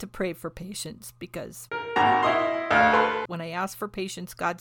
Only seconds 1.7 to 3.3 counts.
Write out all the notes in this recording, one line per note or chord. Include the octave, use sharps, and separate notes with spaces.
A#4
G#1 A#3 F#4 A#5
E4 D#5 C6
D2 F5 F6
A4 B4 C6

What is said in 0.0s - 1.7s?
to pray for patience because